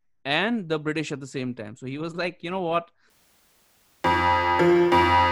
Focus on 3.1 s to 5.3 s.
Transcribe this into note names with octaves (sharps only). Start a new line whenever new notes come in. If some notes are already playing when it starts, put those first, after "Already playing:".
F2
F3
F2